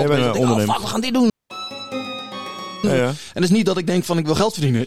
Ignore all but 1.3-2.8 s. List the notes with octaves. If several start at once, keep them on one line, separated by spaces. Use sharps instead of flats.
F#4 E6
C#4
C4 D#6
B3
C4
G3 C#6
F#3
F#3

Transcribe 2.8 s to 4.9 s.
Ja, ja. En het is niet dat ik denk van ik wil geld verdienen.